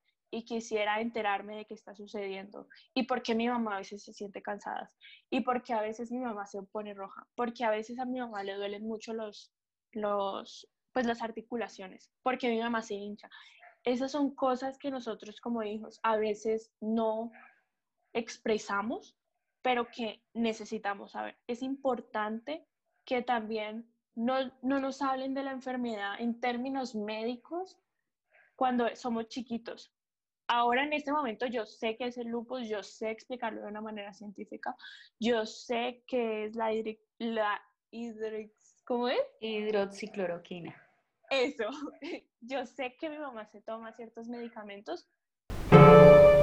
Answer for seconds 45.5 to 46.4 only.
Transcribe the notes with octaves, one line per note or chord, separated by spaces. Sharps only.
D3 F3 G#4 A4 D5